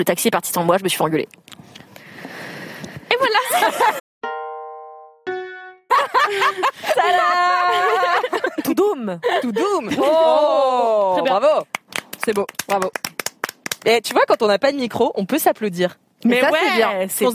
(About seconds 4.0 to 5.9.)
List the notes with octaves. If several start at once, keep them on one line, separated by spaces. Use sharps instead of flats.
A#4 D#5 G5 C6
F#4 A6